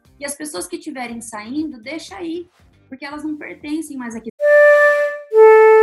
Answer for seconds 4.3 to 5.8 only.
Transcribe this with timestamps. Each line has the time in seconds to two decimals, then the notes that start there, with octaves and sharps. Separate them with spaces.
4.41 D5
5.33 A4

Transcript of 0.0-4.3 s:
E as pessoas que estiverem saindo, deixa aí, porque elas não pertencem mais aqui.